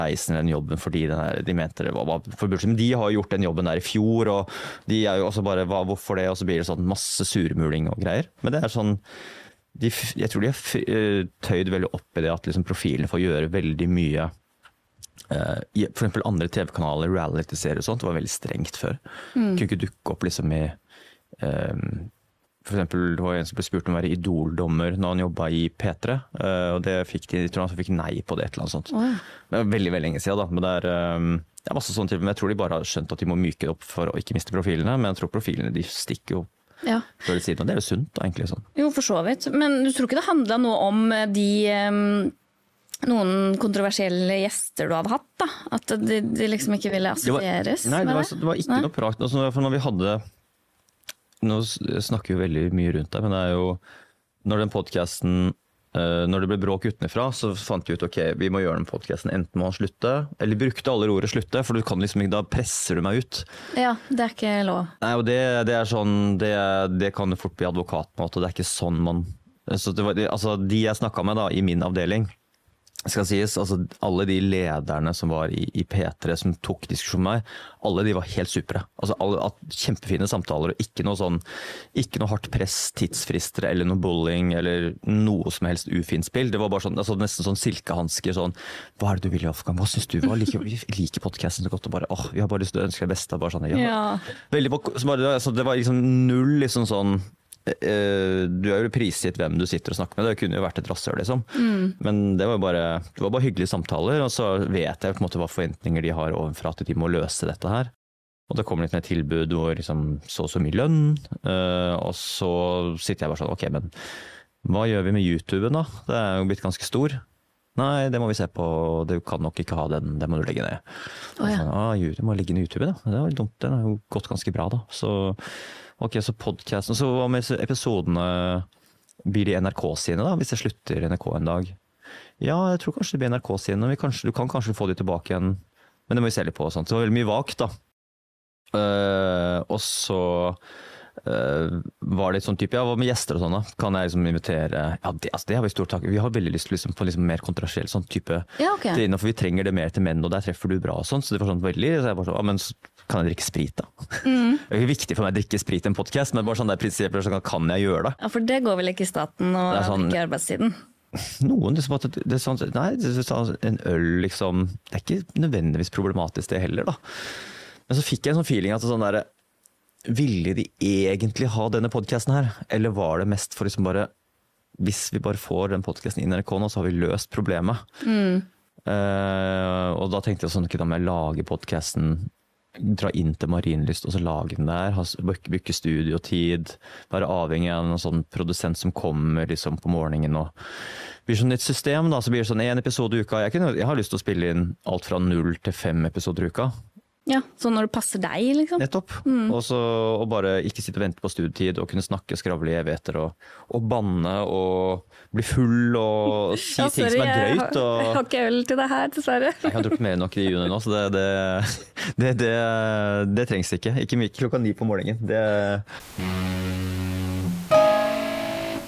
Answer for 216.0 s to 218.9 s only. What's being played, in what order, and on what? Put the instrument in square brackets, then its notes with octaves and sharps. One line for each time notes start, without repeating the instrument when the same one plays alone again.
[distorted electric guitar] F#2
[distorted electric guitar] C#4 E4 [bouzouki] D#5 G#5